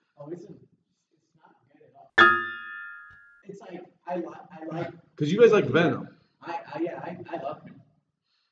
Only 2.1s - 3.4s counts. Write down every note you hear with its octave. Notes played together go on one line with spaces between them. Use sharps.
D#6 F6 G#6 A6